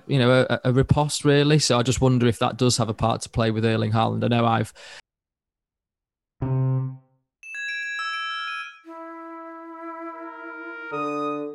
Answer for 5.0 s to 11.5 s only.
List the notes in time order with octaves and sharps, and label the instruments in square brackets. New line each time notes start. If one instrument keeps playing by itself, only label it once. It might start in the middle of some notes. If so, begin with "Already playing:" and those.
[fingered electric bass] C3
[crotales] E7
G#6
D7
G#6
E6
D7
F6
D#7
[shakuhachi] E4
[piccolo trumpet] A#4
[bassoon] D3 [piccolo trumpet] D#6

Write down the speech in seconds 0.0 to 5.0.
you know a, a, riposte really. So I just wonder if that does have a part to play with Erling Haaland. I know I've